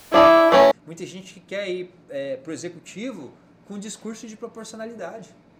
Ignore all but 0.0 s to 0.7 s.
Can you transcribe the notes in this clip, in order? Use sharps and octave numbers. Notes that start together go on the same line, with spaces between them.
D4 E4 G#4 D5
E3 A3 C#4 F#4